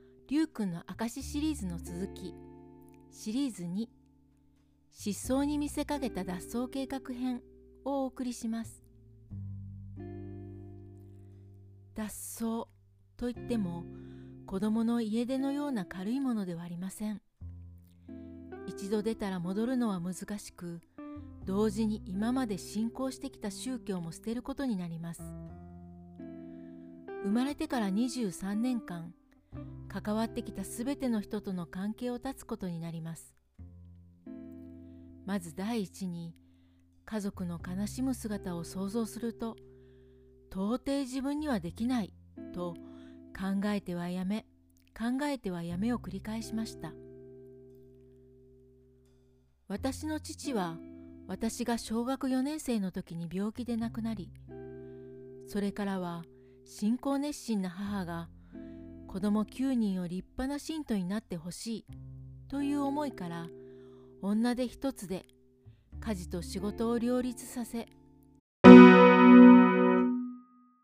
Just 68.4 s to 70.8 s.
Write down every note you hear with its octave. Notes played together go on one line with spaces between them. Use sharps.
F#3 B3